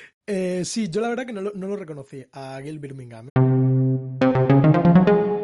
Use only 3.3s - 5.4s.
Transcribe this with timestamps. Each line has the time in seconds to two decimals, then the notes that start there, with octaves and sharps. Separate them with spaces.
3.36 C3
4.21 C3
4.35 C3
4.50 C#3
4.64 D#3
4.74 F3
4.85 F3
4.95 F#3
5.07 G#3